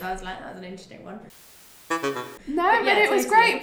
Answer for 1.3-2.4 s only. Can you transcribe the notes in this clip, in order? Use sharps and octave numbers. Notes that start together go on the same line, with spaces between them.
E3
C#3
B2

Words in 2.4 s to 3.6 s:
No, but, yeah, but it totally. was great.